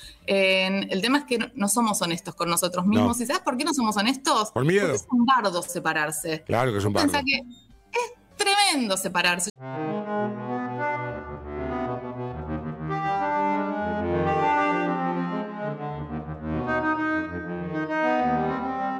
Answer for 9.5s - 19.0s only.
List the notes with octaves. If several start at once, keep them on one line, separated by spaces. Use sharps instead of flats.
C3
D#3
G#3
G#3
B2
B2
B3
B2
D4
B2
D2
D2
D2
C3
B3
B2
B2
B2
D#2
D#2
D#2
D#2
G4
G3
D4
G3
G#3
G#3
F2
F2
D#3
G4
D4
G4
F3
C4
F3
C4
G#3
G#3
D3
D3
D#2
D#2
D#2
D#2
B2
D#4
D#4
D#4
F2
F2
F2
D#3
D#4
D#4
B3
D#2
G3
C4
C4
G3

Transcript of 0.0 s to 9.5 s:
El tema es que no, no somos honestos con nosotros mismos. No. ¿Y sabes por qué no somos honestos? Por miedo. Porque es un bardo separarse. Claro que es un bardo. Pensá que es tremendo separarse.